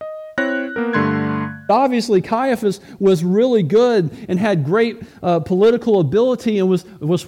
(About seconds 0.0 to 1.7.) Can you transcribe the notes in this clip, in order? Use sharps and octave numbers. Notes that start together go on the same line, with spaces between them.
D#5
C4 E4 C#5 F#6 A#6
A#3 B3 A#4
G2 D3 A3 C6 F#6 G#6